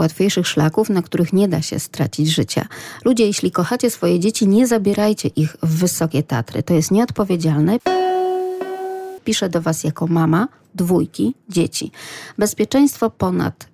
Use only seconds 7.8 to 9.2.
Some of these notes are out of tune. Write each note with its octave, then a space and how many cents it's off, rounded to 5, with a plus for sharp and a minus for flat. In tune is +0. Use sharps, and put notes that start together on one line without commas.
F#4 +0
F#4 +40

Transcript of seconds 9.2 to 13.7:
Piszę do Was jako mama dwójki dzieci. Bezpieczeństwo ponad